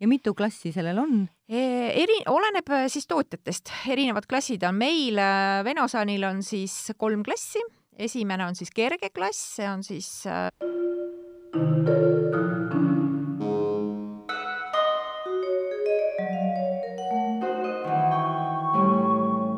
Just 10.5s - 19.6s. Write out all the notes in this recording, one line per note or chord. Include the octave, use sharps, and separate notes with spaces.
F4 D5
C3 D#3 D#4 E4
F4 A4 A#4 C#5 D5
A#2 F3 E4 D#6 F6 F#6
D3 F3 C#4 D4 E4
G#2
B4 F#5 E6
D#5 C6 D#6
F#4
C#5
G#4
D#5
D5
F#3
F5
C#5
A#4
F#5
A3
D#4 F#4 C5
D#5 F#5
D#3 E3 F#5
G5 C#6
A2 G3 C#4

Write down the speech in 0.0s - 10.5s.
ja mitu klassi sellel on? eri, oleneb siis tootjatest, erinevad klassid on meil, Venosanil on siis kolm klassi, esimene on siis kerge klass, see on siis